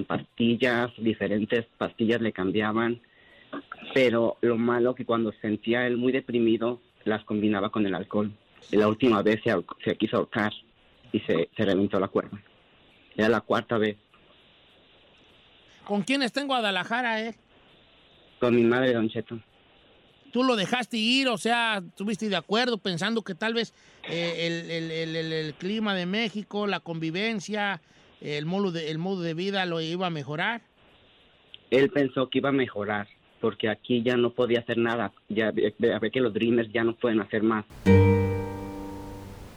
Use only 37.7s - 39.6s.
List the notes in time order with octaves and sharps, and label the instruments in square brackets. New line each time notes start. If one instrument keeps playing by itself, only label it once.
[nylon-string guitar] G2 A#4